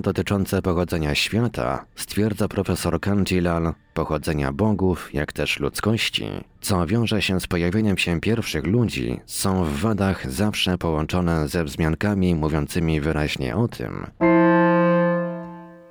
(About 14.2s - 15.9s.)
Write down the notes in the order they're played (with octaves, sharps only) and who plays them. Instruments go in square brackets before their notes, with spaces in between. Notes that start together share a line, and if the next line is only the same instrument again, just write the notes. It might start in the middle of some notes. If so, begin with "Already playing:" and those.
[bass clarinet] F3 [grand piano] E4 C7